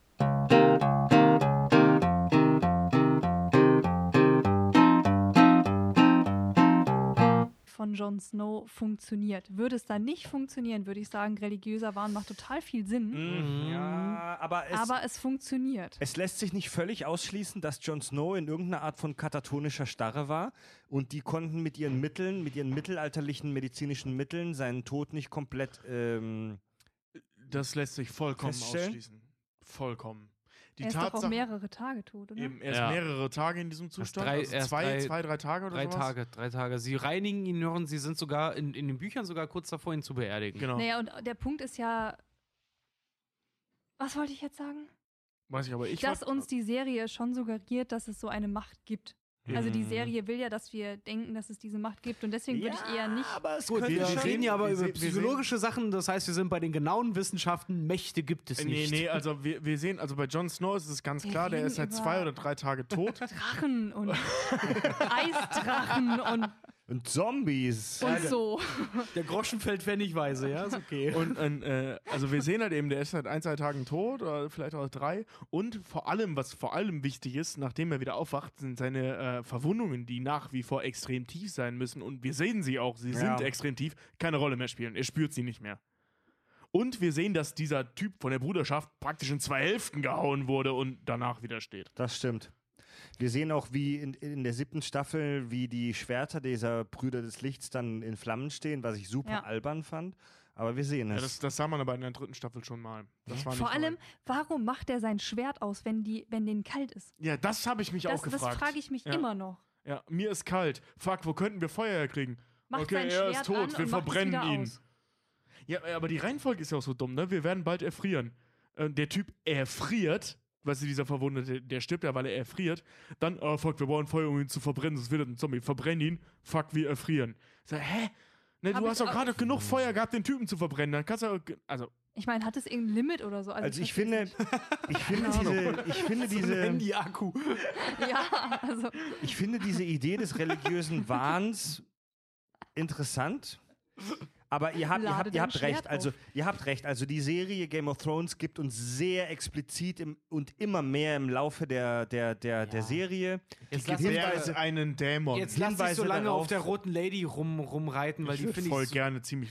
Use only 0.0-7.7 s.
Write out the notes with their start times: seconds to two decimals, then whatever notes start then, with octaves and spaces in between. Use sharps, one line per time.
0.20 C#2
0.50 C3 D#3 A#3
0.81 C#2
1.11 C3 D#3 A#3
1.41 C#2
1.72 C3 D#3 A#3
2.02 F2
2.32 C3 D#3
2.62 F2
2.93 C3 D#3
3.23 F2
3.53 C3 D#3
3.84 F2
4.14 C3 D#3
4.45 G2
4.75 F3 C4 D#4
5.05 G2
5.36 F3 C4 D#4
5.66 G2
5.96 F3 C4 D#4
6.26 G2
6.57 F3 C4 D#4
6.87 C2
7.17 A#2 F3 A#3